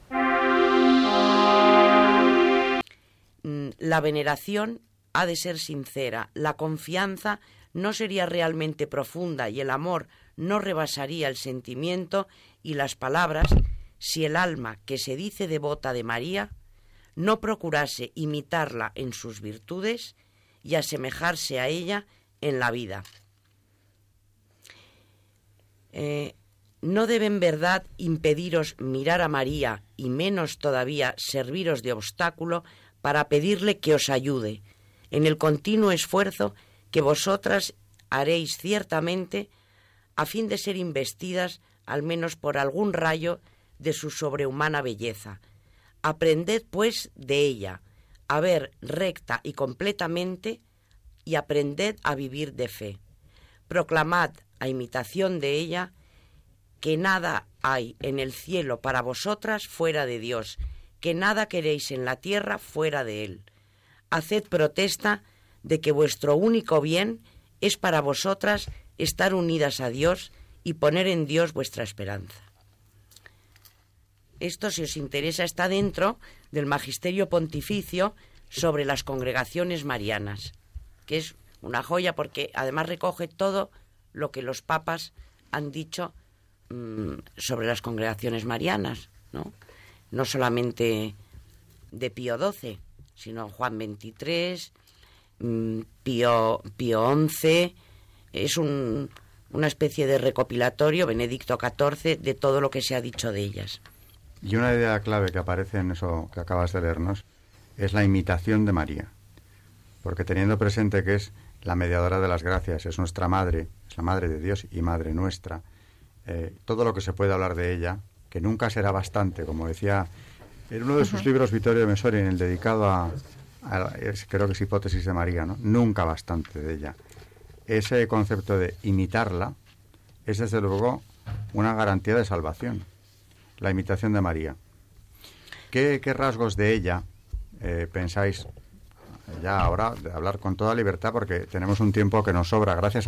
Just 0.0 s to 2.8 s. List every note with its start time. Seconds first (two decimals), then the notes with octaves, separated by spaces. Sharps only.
0.10 C4 F4 G4
1.05 G#3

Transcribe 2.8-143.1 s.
la veneración ha de ser sincera, la confianza no sería realmente profunda y el amor no rebasaría el sentimiento y las palabras si el alma que se dice devota de María no procurase imitarla en sus virtudes y asemejarse a ella en la vida. Eh, no debe en verdad impediros mirar a María y menos todavía serviros de obstáculo para pedirle que os ayude en el continuo esfuerzo que vosotras haréis ciertamente a fin de ser investidas al menos por algún rayo de su sobrehumana belleza, Aprended, pues, de ella, a ver recta y completamente y aprended a vivir de fe. Proclamad a imitación de ella que nada hay en el cielo para vosotras fuera de Dios, que nada queréis en la tierra fuera de Él. Haced protesta de que vuestro único bien es para vosotras estar unidas a Dios y poner en Dios vuestra esperanza. Esto, si os interesa, está dentro del Magisterio Pontificio sobre las congregaciones marianas que es una joya porque además recoge todo lo que los papas han dicho mm, sobre las congregaciones marianas, ¿no? No solamente de Pío XII, sino Juan XXIII, mm, Pío, Pío XI, es un, una especie de recopilatorio, Benedicto XIV, de todo lo que se ha dicho de ellas. Y una idea clave que aparece en eso que acabas de leernos es la imitación de María porque teniendo presente que es la mediadora de las gracias, es nuestra madre, es la madre de Dios y madre nuestra, eh, todo lo que se puede hablar de ella, que nunca será bastante, como decía en uno de sus libros Vittorio de Mesori, en el dedicado a, creo que es Hipótesis de María, ¿no? nunca bastante de ella. Ese concepto de imitarla es desde luego una garantía de salvación, la imitación de María. ¿Qué, rasgos de ella eh, pensáis ya ahora de hablar con toda libertad porque tenemos un tiempo que nos sobra, gracias